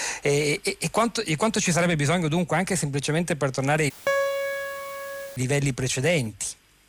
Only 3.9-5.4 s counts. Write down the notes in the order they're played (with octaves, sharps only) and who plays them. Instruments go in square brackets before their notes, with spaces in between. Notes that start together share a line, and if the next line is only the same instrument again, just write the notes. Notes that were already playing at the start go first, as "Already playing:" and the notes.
[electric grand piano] C#5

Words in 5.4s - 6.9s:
livelli precedenti?